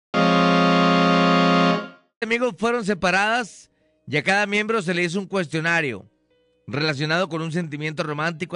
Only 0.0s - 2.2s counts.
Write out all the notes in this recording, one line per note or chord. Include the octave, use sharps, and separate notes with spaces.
F3 G#3 C4 C#5 D#5 F5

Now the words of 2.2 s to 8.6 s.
amigos fueron separadas y a cada miembro se le hizo un cuestionario relacionado con un sentimiento romántico